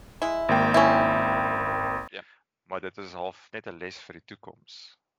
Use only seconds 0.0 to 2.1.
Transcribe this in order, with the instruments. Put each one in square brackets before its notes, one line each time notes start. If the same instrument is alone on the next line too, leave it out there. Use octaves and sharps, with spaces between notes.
[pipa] G#3 E4
[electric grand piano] G#1 A#3 G5
[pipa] C#4 E4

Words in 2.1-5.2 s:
Ja. Maar dit is half net 'n les vir die toekoms.